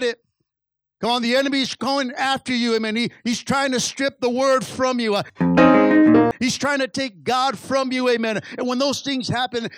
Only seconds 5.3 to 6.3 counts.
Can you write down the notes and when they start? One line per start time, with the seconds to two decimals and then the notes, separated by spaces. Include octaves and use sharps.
5.41 F2
5.57 C4 C#4 D#4
5.74 G#3
5.91 D#4
6.07 A#2
6.14 A#3